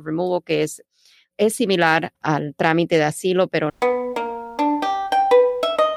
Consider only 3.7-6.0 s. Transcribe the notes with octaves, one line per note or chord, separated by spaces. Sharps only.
B3
A#3
D4
G4
G5
B4
E5
D#5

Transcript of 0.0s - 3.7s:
removal que es es similar al trámite de asilo, pero